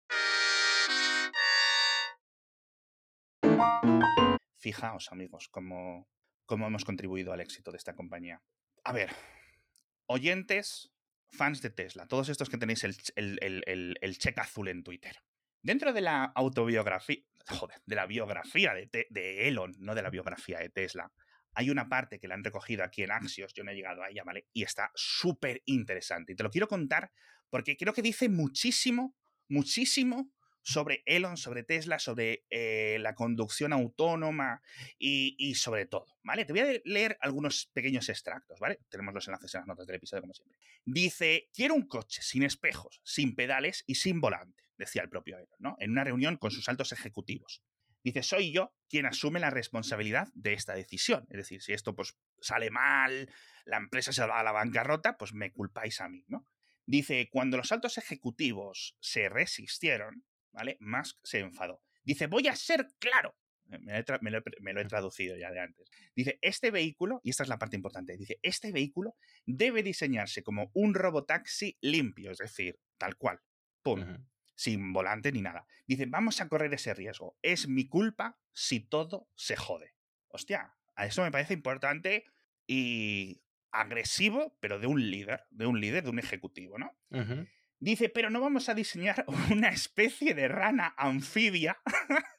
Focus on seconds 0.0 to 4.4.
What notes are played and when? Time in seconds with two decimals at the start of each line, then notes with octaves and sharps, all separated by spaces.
0.12 D#4 G4 G#4 A#4 D5 D#5
0.88 C4 D#4 F#4
1.36 B4 C#5 D5 A5 A#5
3.43 D#3 E3 A3 A#3 D4
3.58 F5 A#5 D6
3.83 A#2 E4
4.01 A#5 G6
4.17 F#1 B3 C6 F7